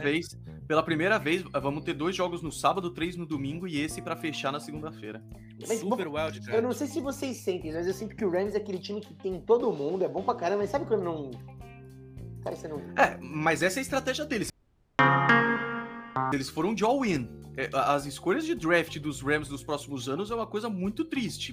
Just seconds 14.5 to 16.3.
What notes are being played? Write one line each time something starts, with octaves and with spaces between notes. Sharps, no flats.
C#3 F3 C4
A#3
C3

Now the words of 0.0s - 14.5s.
vez. Pela primeira vez, vamos ter dois jogos no sábado, três no domingo e esse para fechar na segunda-feira. Super wild, cara. Eu não sei se vocês sentem, mas eu sinto que o Rams é aquele time que tem todo mundo, é bom pra caramba, mas sabe quando não Cara, você não... É, mas essa é a estratégia deles.